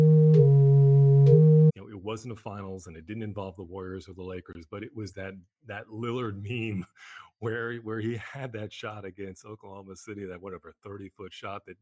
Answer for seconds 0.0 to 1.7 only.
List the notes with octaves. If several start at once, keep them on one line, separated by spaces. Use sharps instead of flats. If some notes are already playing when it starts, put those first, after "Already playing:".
Already playing: D#3
C#3
D#3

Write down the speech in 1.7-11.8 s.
you know, it wasn't a finals and it didn't involve the Warriors or the Lakers, but it was that that Lillard meme where where he had that shot against Oklahoma City, that whatever thirty foot shot that